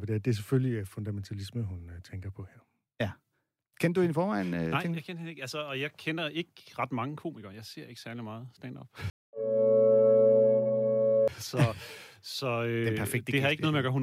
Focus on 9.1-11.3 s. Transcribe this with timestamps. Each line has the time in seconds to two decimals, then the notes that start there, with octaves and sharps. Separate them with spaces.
9.35 B2 A3 A4 C#5
10.62 A4 C#5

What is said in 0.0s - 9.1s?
på det. Det er selvfølgelig fundamentalisme, hun uh, tænker på her. Ja. Kendte du hende i forvejen? Øh, Nej, Tingleff? jeg kender hende ikke. Altså, og jeg kender ikke ret mange komikere. Jeg ser ikke særlig meget stand-up.